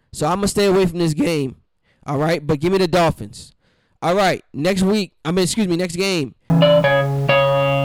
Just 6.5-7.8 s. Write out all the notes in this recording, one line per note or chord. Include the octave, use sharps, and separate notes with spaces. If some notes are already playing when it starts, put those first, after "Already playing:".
Already playing: C#3 E3
D5
C#3 C#5
C#3 C#5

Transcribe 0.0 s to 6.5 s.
So I'm gonna stay away from this game. All right, but give me the Dolphins. All right, next week. I mean, excuse me, next game.